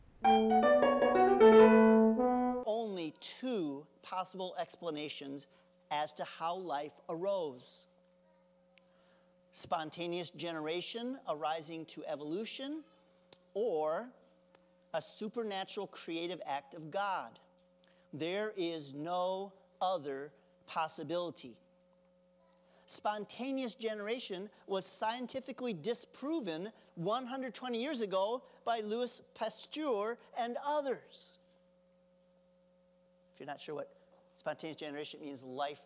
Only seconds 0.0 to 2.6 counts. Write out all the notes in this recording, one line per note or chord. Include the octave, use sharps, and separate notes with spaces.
A3 G5
F#5
B3 D5
C#5
B3 C#5
F#4
G4
A3 A4
A4
B4
B3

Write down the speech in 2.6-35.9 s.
only two possible explanations as to how life arose spontaneous generation arising to evolution, or a supernatural creative act of God. There is no other possibility. Spontaneous generation was scientifically disproven 120 years ago by Louis Pasteur and others. If you're not sure what spontaneous generation means, life